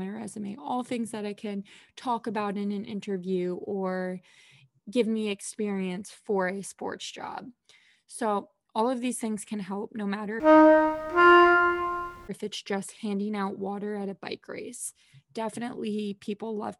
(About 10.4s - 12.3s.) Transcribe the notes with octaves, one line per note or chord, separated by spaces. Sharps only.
D#4
F4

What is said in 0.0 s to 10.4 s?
my resume, all things that I can talk about in an interview or give me experience for a sports job. So, all of these things can help no matter